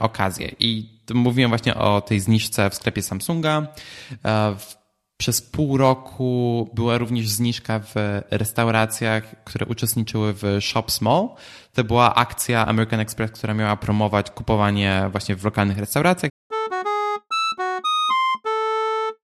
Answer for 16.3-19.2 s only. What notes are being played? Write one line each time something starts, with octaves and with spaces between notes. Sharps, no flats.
A4
F#4
G#4
E6
F#4
D#6
C6
A4